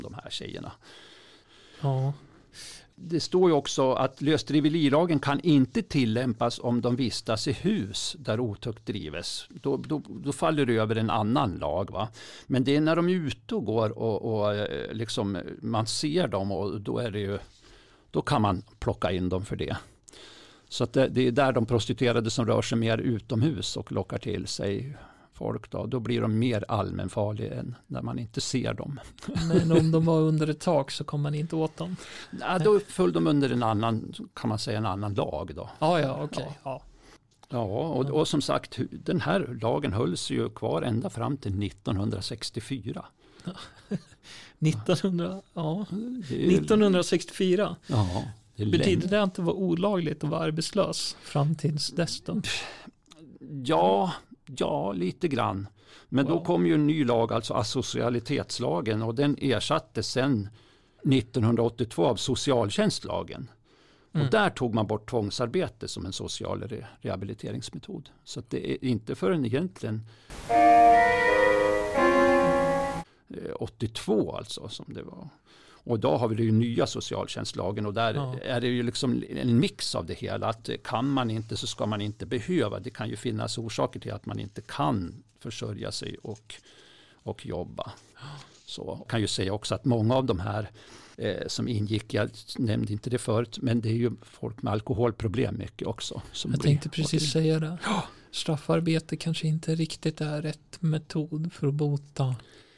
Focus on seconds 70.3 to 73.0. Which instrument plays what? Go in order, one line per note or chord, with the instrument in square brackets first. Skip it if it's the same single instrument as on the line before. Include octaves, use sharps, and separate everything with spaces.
[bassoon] A#3 [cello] D#4 D5
[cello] A#4 B4
[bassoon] G#2
[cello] C4 F4 [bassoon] C#4
[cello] E3